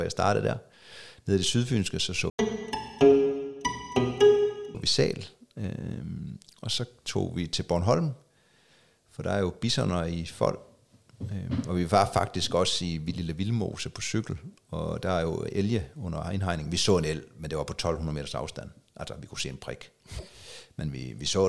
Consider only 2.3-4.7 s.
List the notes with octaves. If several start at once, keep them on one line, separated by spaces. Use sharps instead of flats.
A3
A5
C#3
B5
B2
G#4